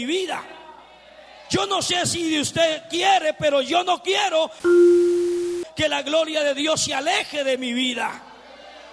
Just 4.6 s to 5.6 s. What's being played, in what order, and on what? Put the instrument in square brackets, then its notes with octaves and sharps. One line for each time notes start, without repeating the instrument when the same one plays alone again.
[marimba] F4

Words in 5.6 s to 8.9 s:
que la gloria de Dios se aleje de mi vida.